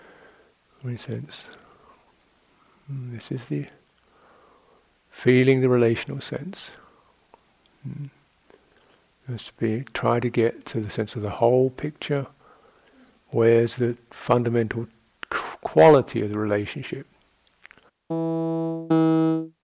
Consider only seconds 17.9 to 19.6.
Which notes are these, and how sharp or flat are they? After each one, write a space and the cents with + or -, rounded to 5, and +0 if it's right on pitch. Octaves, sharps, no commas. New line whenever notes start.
E3 -10
E3 -40